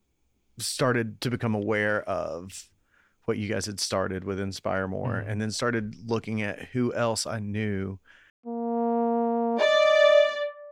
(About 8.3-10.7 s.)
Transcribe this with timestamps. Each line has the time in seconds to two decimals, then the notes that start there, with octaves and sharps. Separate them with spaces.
8.46 A#3
9.60 D5 D#5